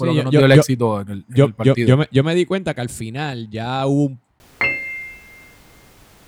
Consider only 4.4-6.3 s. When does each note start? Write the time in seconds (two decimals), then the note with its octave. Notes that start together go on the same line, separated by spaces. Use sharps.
4.61 C7 E7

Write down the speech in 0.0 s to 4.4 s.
fue Sí, lo que yo- nos yo- dio el éxito en el, en yo, el partido. yo me, yo me di cuenta que al final ya hubo un,